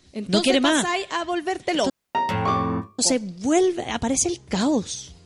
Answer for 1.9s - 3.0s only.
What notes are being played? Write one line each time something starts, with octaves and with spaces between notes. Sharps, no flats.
A#5
F2 A2
C#6 D6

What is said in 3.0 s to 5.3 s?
Entonces vuelve, aparece el caos.